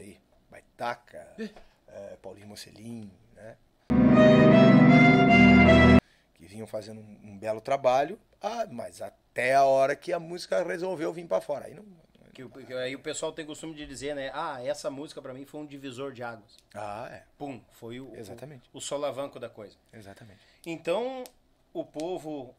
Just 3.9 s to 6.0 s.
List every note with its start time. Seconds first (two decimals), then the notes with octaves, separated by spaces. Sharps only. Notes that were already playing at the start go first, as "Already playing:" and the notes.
Already playing: D2 C3 D#3 G3 B3
4.13 D#5
4.52 E5
4.89 F5
5.27 E2 B2 G3 A#3 F5
5.66 E5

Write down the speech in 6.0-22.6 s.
Que vinham fazendo um, um belo trabalho, ah, mas até a hora que a música resolveu vir pra fora. Aí não. Que, o- que aí o pessoal tem costume de dizer, né? Ah, essa música pra mim foi um divisor de águas. Ah, é. Pum, foi o, Exatamente. o, o solavanco da coisa. Exatamente. Então, o povo,